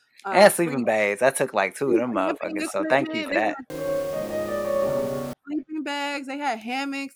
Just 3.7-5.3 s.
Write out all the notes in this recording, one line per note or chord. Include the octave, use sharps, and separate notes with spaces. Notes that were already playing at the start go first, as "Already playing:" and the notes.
Already playing: F#2 D#3 F#3 C5
C#5
G#2 F3 G#3 D#5
D#5
D5
C#5
C#2 B2 G3 C#5